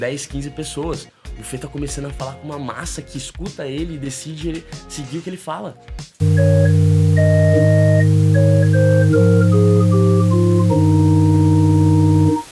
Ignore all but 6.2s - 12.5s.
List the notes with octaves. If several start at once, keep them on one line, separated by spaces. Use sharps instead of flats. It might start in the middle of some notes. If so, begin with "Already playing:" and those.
Already playing: G2 D#3
C#5
D#5
G#2 D#3
C#5
C5
G#2 F3 A#4
G#4
G4
F4
G2 D#3 D#4